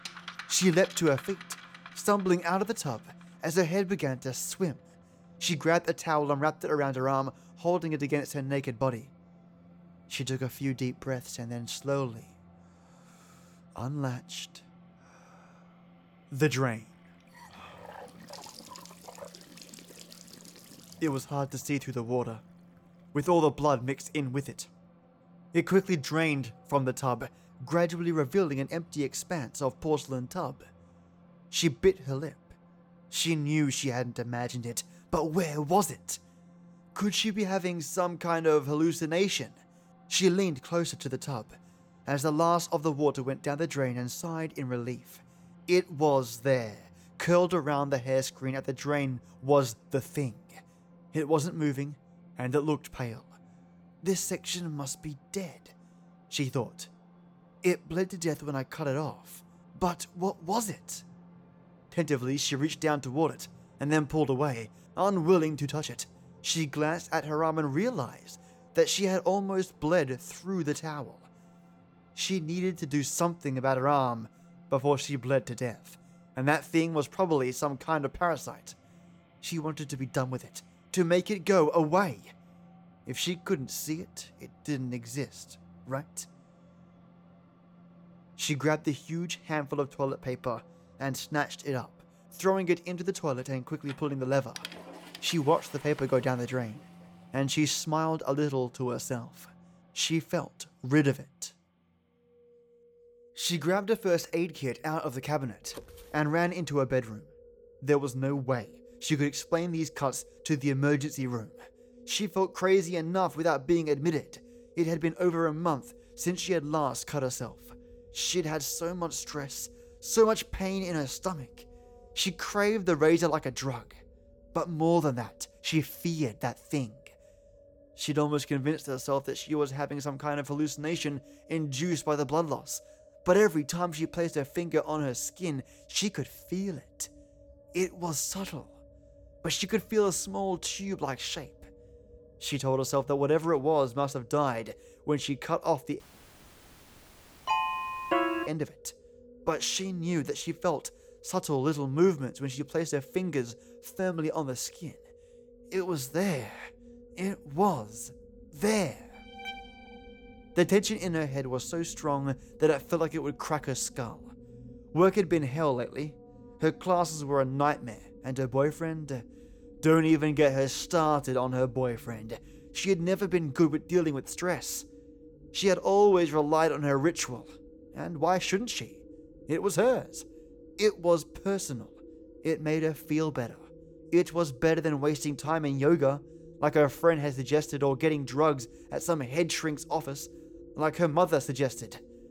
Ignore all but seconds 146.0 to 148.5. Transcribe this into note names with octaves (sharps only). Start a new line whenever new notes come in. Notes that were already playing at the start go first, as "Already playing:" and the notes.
F#5 A5 C6 A#6 D#7
E4 F4 C#5 E5 F7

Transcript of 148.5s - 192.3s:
end of it, but she knew that she felt subtle little movements when she placed her fingers firmly on the skin. It was there. It was there. The tension in her head was so strong that it felt like it would crack her skull. Work had been hell lately. Her classes were a nightmare, and her boyfriend. Uh, don't even get her started on her boyfriend. She had never been good with dealing with stress. She had always relied on her ritual, and why shouldn't she? It was hers. It was personal. It made her feel better. It was better than wasting time in yoga, like her friend had suggested, or getting drugs at some head shrink's office, like her mother suggested.